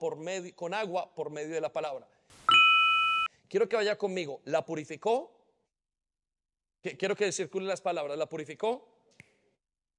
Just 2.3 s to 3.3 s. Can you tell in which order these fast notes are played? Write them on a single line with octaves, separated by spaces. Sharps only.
E6 F#7 D#7